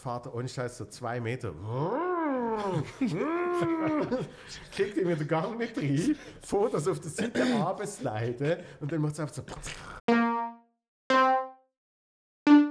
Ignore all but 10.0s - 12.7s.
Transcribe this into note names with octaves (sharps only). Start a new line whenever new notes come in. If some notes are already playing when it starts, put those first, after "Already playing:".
A#3
C4
D4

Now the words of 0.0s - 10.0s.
Vater ohne Scheiß so zwei Meter. Kriegt ihm in den Gang nicht rein, vor das auf der Seite runtersliden und dann macht es einfach so.